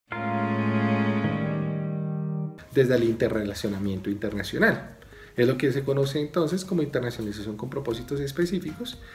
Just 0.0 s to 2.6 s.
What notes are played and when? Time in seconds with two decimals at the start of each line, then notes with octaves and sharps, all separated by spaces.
0.12 A2 G#3 C#4 F4 A#4 F5
1.24 D#3 G3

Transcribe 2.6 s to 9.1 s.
desde el interrelacionamiento internacional. Es lo que se conoce entonces como internacionalización con propósitos específicos